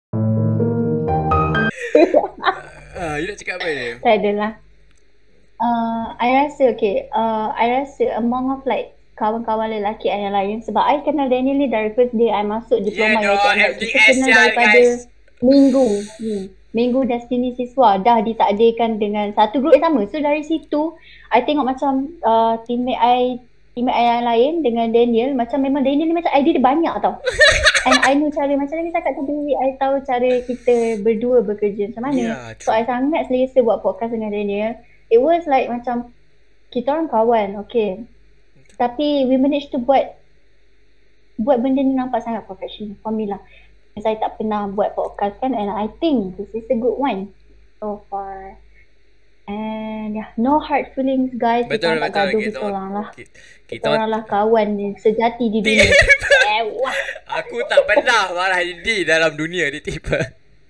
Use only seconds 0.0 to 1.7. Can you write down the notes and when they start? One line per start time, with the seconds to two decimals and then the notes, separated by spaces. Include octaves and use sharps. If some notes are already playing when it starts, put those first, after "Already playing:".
0.13 A2
0.37 D#3
0.60 A#3
0.84 D#3
1.07 D#2 G5
1.31 D#2 D#6
1.55 A3 G6